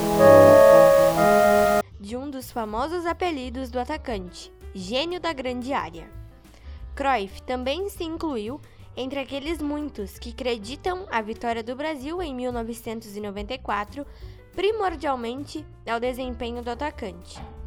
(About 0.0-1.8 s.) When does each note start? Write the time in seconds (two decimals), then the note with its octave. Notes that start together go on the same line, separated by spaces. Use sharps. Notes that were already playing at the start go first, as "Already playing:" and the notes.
Already playing: E3 G#3
0.18 G2 C#5 D#5
0.44 A3
0.68 E3
0.93 E3
1.16 G#3 D#5 F5
1.42 G#3
1.66 G#3